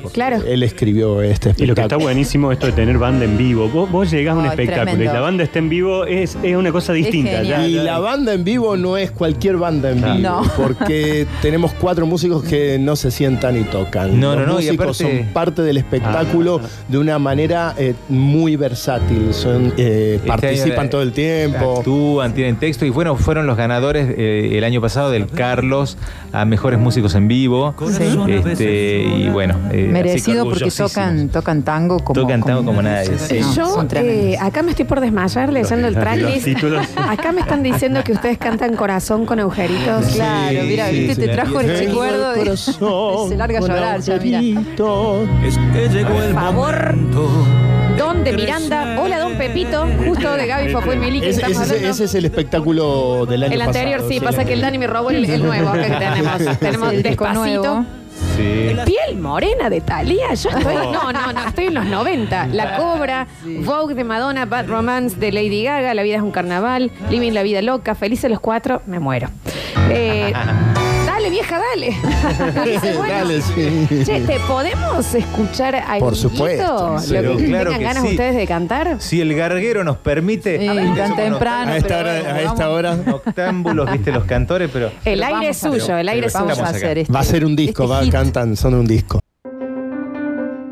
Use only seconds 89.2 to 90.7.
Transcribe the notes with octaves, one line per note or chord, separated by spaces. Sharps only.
C4
C4
C4
D4
D4
D4
D4
C4